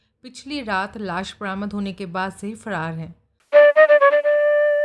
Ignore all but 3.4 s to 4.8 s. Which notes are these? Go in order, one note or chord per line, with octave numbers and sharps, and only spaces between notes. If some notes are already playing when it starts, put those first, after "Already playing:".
D5
D#5
D5
C#5
D5
D5